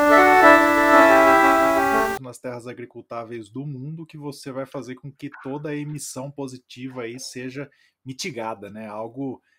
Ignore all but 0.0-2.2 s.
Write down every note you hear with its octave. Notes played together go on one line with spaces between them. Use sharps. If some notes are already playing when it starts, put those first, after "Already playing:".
Already playing: D4
A4 E5
F#4 F#5
A4
D4 E4 E5
D4
A4
C#4
G4
G4
C#4
C#4
G4
A3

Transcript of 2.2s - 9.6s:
nas terras agricultáveis do mundo, que você vai fazer com que toda a emissão positiva aí seja mitigada, né? Algo